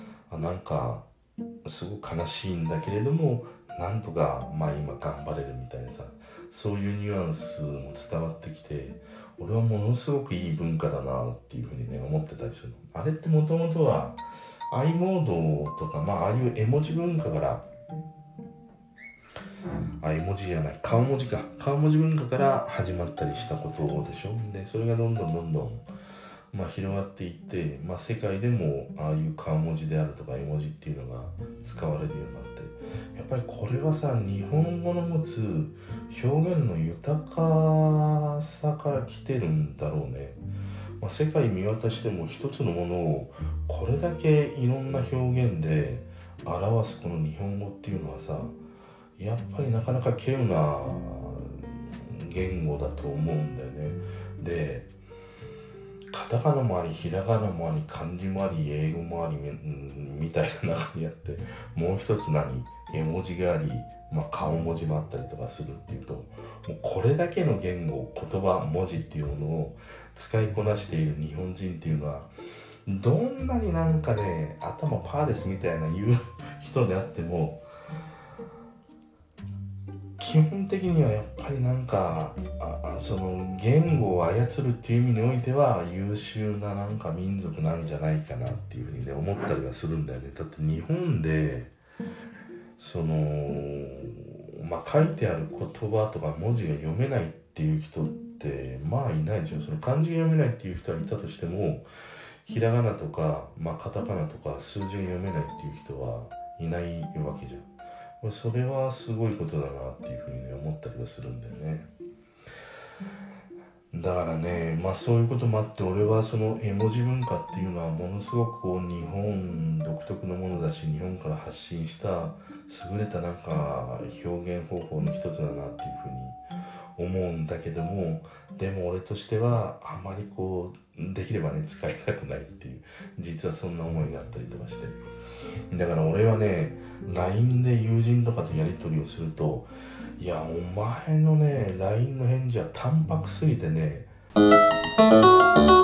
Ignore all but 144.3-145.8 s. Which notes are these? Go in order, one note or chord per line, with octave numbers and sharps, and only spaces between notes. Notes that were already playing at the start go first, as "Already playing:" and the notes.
G#2
E5
A#5
A#5
A3
A2
F#4
F5
D2
F#4